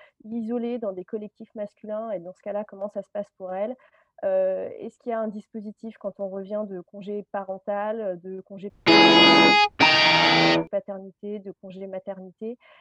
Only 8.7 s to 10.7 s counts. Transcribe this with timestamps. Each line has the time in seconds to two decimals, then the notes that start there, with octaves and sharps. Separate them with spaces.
8.88 C#2 E3 G#4
9.81 E2 D#5 G5 A#5